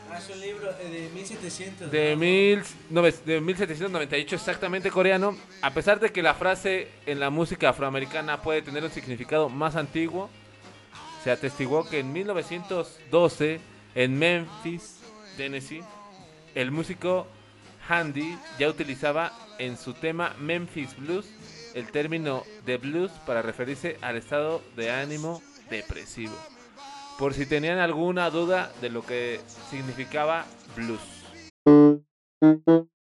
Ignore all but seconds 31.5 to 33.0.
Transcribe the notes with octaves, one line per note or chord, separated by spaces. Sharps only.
D3
D#3
E3